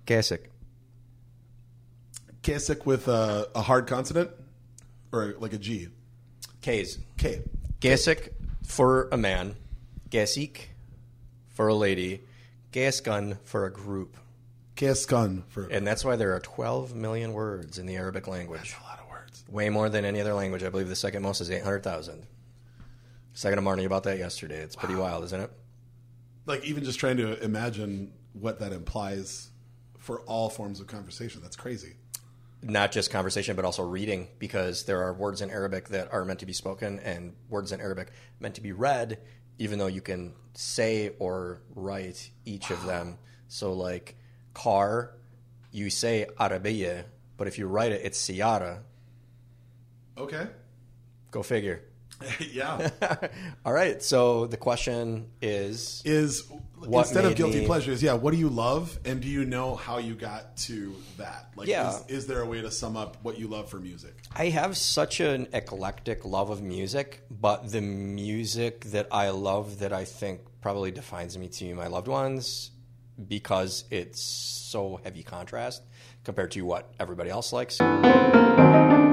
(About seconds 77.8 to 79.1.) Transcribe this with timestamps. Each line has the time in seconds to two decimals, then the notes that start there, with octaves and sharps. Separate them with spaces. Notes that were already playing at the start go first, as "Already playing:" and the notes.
Already playing: G2 E3 B3
78.03 B3
78.09 C4
78.33 A#3
78.57 D#2 D#3 F#3 C4
78.74 D#4
78.90 D4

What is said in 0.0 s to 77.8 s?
Gasik. Kasich with a, a hard consonant or like a G. K's. K. Gasik for a man. Gasik for a lady. Gasgun for a group. Kaskan for And that's why there are 12 million words in the Arabic language. That's a lot of words. Way more than any other language. I believe the second most is 800,000. Second to Marnie about that yesterday. It's pretty wild, isn't it? Like even just trying to imagine what that implies for all forms of conversation. That's crazy. Not just conversation, but also reading, because there are words in Arabic that are meant to be spoken and words in Arabic meant to be read, even though you can say or write each of them. So, like car, you say Arabiya, but if you write it, it's Siara. Okay. Go figure. yeah. All right. So the question is Is What instead of guilty me- pleasures, yeah, what do you love and do you know how you got to that? Like Yeah. is, is there a way to sum up what you love for music? I have such an eclectic love of music, but the music that I love that I think probably defines me to my loved ones because it's so heavy contrast compared to what everybody else likes.